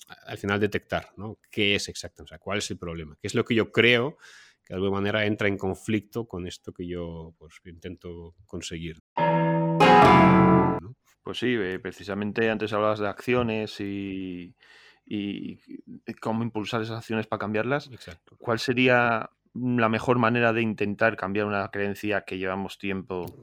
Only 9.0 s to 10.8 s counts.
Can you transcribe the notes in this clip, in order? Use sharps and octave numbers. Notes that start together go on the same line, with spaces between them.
E3 D5 A#5
B2 F#3 G#4 C5 C6
F1 F2 A2 C#3 F#3 E5 D6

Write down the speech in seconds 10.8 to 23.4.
¿no? Pues sí, eh, precisamente antes hablabas de acciones y, y cómo impulsar esas acciones para cambiarlas. Exacto. ¿Cuál sería la mejor manera de intentar cambiar una creencia que llevamos tiempo